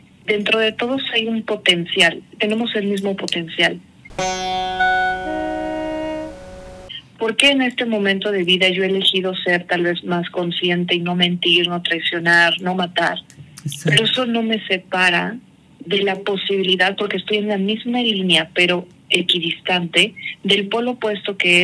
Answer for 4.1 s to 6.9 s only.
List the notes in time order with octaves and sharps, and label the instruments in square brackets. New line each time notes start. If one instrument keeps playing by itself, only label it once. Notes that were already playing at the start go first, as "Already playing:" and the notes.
[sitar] F#3
[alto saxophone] F#5
D#4